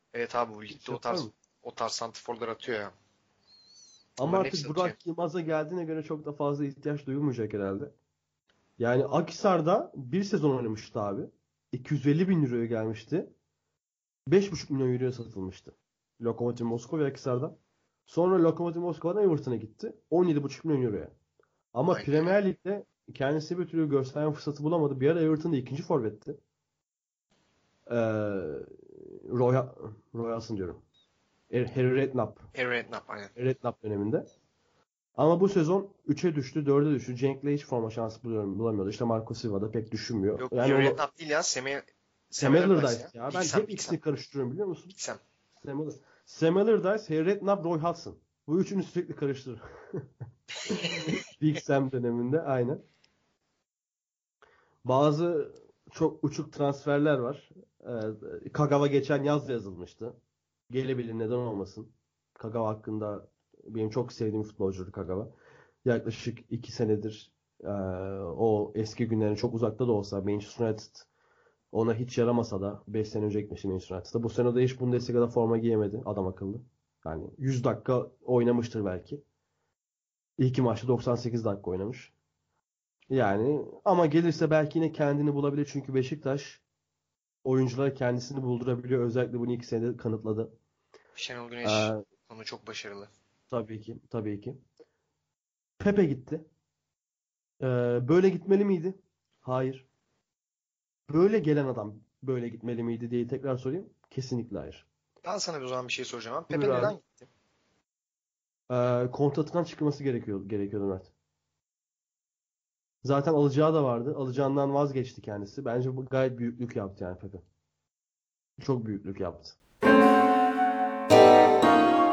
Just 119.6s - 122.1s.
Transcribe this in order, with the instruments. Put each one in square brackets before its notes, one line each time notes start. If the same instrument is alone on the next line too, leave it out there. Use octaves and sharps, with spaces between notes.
[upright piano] A3 C4 C#4 [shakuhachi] C5
[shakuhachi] F#5
[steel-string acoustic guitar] G3 B3 D#4 [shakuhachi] A4
[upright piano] A#3 D#4 F4 [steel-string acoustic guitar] C#4 [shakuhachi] C#6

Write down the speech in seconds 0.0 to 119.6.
Evet abi bu ligde o tarz o tarz santiforlar atıyor ya. Ama Bunların artık Burak. Yılmaz'a geldiğine göre çok da fazla ihtiyaç duyulmayacak herhalde. Yani Akhisar'da bir sezon oynamıştı abi. 250 bin euroya gelmişti. 5,5 milyon euroya satılmıştı. Lokomotiv Moskova ve Akisar'dan. Sonra Lokomotiv Moskova'dan Everton'a gitti. 17,5 milyon euroya. Ama Aynen. Premier Lig'de kendisi bir türlü gösterme fırsatı bulamadı. Bir ara Everton'da ikinci forvetti. Ee, Roy, Roy Hudson diyorum. Er- Harry Redknapp. Harry Redknapp aynen. Redknapp döneminde. Ama bu sezon 3'e düştü, 4'e düştü. Cenk'le hiç forma şansı bulamıyordu. İşte Marco Silva da pek düşünmüyor. Yok yani Harry Redknapp değil ya. Semih Sam Allardyce ya. Ben hep ikisini karıştırıyorum biliyor musun? Bixen. Sam Allardyce, Sam Allardyce, Harry Redknapp, Roy Hudson. Bu üçünü sürekli karıştırır. Big Sam döneminde aynen. Bazı çok uçuk transferler var. Ee, Kagawa geçen yaz yazılmıştı. Gelebilir neden olmasın. Kagawa hakkında benim çok sevdiğim futbolcudur Kagawa. Yaklaşık iki senedir e, o eski günlerin çok uzakta da olsa Manchester United ona hiç yaramasa da 5 sene önce gitmişti Manchester United'da. Bu sene de hiç Bundesliga'da forma giyemedi adam akıllı. Yani 100 dakika oynamıştır belki. İlk maçta 98 dakika oynamış. Yani ama gelirse belki yine kendini bulabilir çünkü Beşiktaş oyunculara kendisini buldurabiliyor. Özellikle bunu iki senede kanıtladı. Şenol Güneş Ee, konu çok başarılı. tabii ki, tabii ki. Pepe gitti. Ee, böyle gitmeli miydi? Hayır. Böyle gelen adam böyle gitmeli miydi diye tekrar sorayım. Kesinlikle hayır. Ben sana bir zaman bir şey soracağım abi. Buyur Pepe abi. neden gitti? Ee, kontratından çıkması gerekiyor, gerekiyordu Mert. Zaten alacağı da vardı. Alacağından vazgeçti kendisi. Bence bu gayet büyüklük yaptı yani Pepe. Çok büyüklük yaptı.